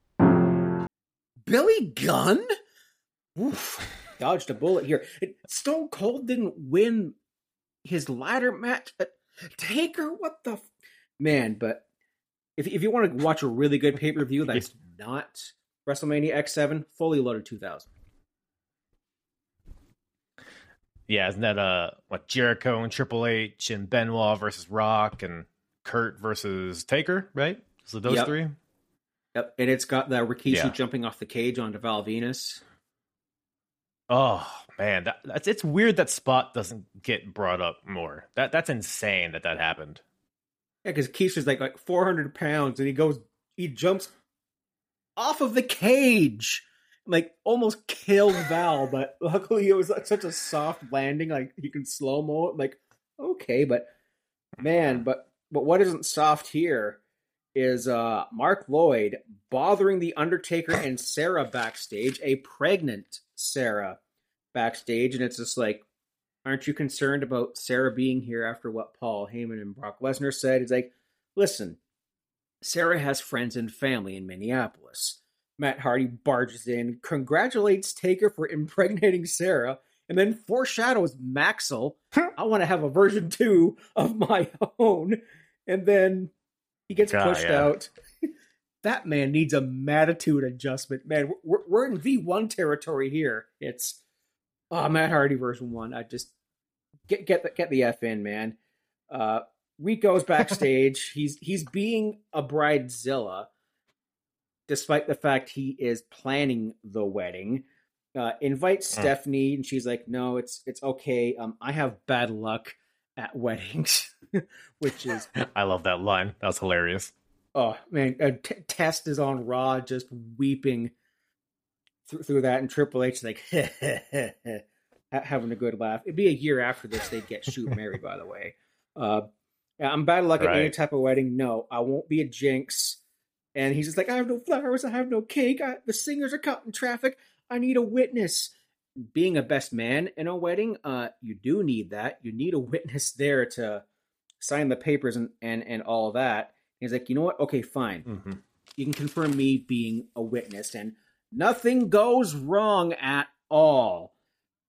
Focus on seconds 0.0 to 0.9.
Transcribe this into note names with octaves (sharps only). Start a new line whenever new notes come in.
F2 A2 C3 F3 F#3